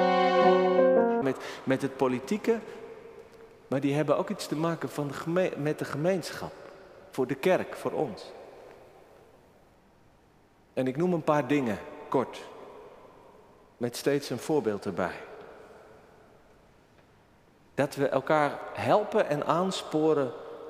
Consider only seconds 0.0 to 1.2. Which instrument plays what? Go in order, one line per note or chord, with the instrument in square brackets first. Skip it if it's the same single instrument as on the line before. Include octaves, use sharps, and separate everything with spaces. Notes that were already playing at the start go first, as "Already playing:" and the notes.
Already playing: [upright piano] F#3 [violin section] C4 F#4 C5 F#5
[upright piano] F#3
C4
A#3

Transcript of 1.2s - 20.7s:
met, met het politieke, maar die hebben ook iets te maken van de met de gemeenschap, voor de kerk, voor ons. En ik noem een paar dingen kort, met steeds een voorbeeld erbij. Dat we elkaar helpen en aansporen